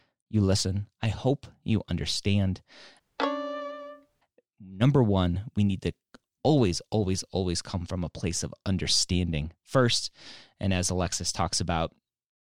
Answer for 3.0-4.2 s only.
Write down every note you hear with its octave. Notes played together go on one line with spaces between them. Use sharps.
C#4 D4 C#5 D5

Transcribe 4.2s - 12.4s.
Number one, we need to always, always, always come from a place of understanding first. And as Alexis talks about,